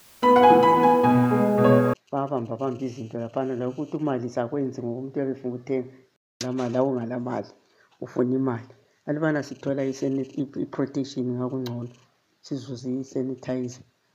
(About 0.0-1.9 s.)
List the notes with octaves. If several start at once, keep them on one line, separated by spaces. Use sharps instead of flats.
B3 B5
F#5
G#5
E3
B5
B3
G#5
B2 G#5
G#3
B2
C#5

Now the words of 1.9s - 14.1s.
bayabamba bamba izinto laphana lokuthi umali sakwenzi ngoba umuntu uyabe efuna ukuthenga lamali awungalamali ufuna imali. Alubana sithola i-sani- i- i-protection ngakungcono sizuze i-sanitize